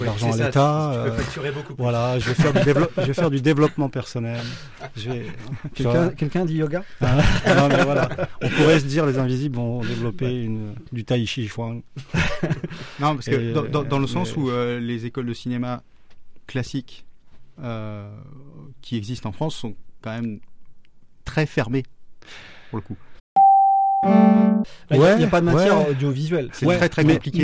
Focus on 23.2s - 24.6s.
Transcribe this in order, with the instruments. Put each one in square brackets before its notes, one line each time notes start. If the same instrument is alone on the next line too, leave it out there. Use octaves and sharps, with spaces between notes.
[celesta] G5
[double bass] G3 A3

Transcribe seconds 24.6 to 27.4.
Bah, Il n'y a, pas de matière audiovisuelle. C'est Ouais, très très mais, compliqué.